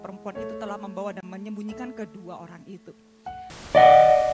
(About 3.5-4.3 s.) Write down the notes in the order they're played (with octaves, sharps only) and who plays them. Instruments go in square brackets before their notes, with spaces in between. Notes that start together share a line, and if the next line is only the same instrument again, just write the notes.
[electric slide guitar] D5 D#5 F#5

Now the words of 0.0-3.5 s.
Perempuan itu telah membawa dan menyembunyikan kedua orang itu.